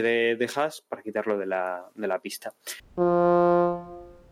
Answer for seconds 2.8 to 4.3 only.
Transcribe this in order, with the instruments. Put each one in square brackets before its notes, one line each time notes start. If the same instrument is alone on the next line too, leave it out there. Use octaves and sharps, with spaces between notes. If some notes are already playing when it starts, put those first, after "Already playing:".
[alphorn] F3